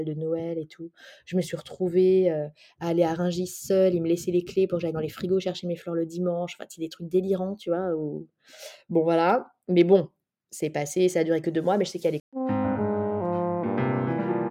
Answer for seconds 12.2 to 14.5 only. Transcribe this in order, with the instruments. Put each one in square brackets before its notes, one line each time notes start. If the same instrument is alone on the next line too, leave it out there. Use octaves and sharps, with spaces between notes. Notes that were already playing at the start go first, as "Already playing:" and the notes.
[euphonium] C4
[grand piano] G#2
G2
[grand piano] G#2 [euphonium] G#3
[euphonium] F3
[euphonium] G2 [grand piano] A#2
[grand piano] C3
[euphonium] A#2 [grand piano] E3
[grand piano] G3
F3